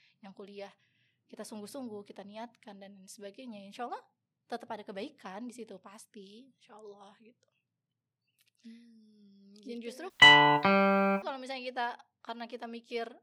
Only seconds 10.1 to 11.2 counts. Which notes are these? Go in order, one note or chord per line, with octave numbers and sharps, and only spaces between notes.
D3 B5
G3